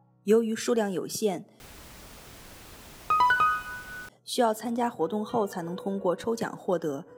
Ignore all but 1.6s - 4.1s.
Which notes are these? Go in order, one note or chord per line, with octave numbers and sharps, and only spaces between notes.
D#6
B5
F#6
D#6